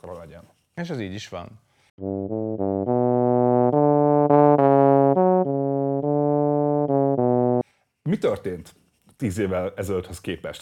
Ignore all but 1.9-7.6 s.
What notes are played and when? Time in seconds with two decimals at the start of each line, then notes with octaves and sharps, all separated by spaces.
2.00 G2
2.29 A2
2.58 G2
2.86 B2
3.73 D3
4.29 D3
4.58 C#3
5.16 F#3
5.45 C#3
6.03 D3
6.88 C#3
7.17 B2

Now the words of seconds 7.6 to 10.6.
Mi történt tíz évvel ezelőtthöz képest?